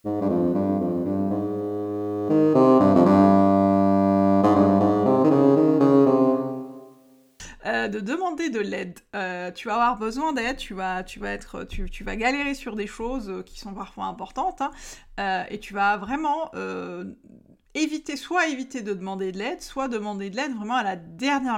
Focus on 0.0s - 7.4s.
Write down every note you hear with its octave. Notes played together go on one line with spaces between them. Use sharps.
G#2
G2
F2
G2
F2
G2
G#2
D#3
C3
G2
F2
G2
G#2
G2
G#2
C3
D#3
C#3
D#3
C#3
C3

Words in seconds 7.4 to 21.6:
de demander de l'aide. tu vas avoir besoin d'aide, tu vas, tu tu, vas galérer sur des choses qui sont parfois importantes, hein, et tu vas vraiment éviter, soit éviter de demander de l'aide, soit demander de l'aide vraiment à la dernière